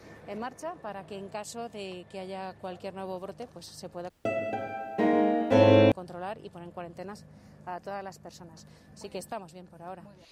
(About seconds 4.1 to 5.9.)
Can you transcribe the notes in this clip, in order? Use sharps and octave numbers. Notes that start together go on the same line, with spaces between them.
E5
G5
G#3 A#3 D#4
G#2 C4 E4 A4 C#5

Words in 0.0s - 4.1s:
en marcha para que en caso de que haya cualquier nuevo brote pues se pueda